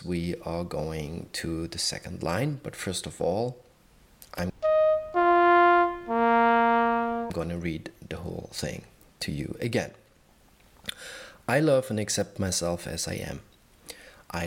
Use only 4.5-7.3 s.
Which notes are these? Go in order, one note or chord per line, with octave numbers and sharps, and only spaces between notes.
D#5
F4
A#3